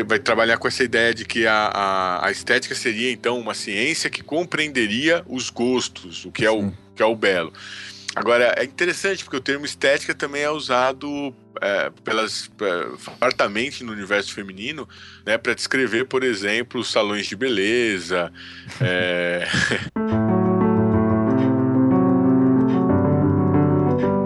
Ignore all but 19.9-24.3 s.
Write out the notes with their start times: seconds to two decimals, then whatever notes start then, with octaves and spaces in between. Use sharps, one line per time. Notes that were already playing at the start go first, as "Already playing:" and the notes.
19.96 A3
20.12 A2
20.28 F#3
20.45 F#3
20.61 A3
20.77 A2
20.93 A2
21.10 A2
21.27 C3
21.42 C4
21.58 C3
21.75 C4
21.91 F#3
22.07 C4
22.24 C3
22.41 C3
22.56 A3
22.73 F#3
22.89 G2
23.05 D3
23.22 G2
23.38 F#3
23.54 D3
23.70 F#3
23.86 B3
24.03 G3